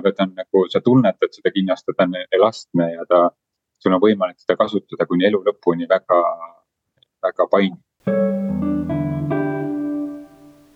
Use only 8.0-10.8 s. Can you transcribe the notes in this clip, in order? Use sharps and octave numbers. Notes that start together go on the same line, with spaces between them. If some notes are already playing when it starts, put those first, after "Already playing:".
G3 A4 C#5
E2
D4
D3 E4
D4 E4 G4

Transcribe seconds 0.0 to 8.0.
aga ta on nagu, sa tunnetad seda kinnast, ta on elastne ja ta sul on võimalik seda kasutada kuni elu lõpuni väga, väga paindlikult.